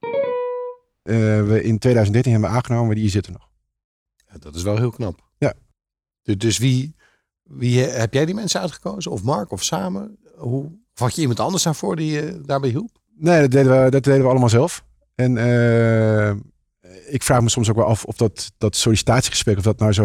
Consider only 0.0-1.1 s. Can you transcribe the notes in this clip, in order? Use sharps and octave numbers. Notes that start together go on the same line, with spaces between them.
A#4
C#5
B4